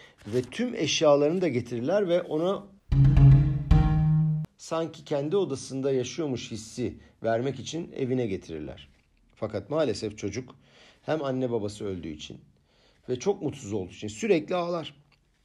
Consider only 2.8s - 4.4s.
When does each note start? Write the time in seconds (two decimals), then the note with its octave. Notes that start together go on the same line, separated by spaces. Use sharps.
2.92 C#3
3.04 D#3
3.17 C#3
3.31 D#3
3.71 D#3